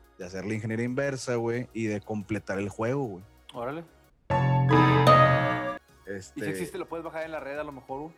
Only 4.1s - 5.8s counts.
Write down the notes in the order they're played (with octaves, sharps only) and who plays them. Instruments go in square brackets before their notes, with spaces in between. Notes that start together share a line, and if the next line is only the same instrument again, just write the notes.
[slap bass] F1 [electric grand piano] C#5 A5
[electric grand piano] E2 B5 G#6 [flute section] D#4 A4 D#6
[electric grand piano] B1 [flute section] C#5 D6 [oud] D#5